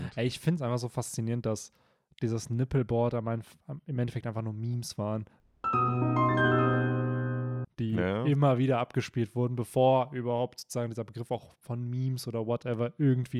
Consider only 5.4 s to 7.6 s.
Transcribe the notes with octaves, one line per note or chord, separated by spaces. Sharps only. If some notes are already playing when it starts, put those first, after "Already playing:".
E6
B2 D#6
B2
D#4
D#4 C6
G3 A6
G6
B2 F#6
E6
C4 D#6
C4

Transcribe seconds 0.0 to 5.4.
Ey, ich finde es einfach so faszinierend, dass dieses Nippelboard am- im Endeffekt einfach nur Memes waren,